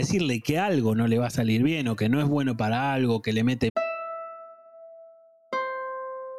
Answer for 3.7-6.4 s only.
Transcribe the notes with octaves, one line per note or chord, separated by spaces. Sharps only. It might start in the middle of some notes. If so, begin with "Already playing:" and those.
E5
C5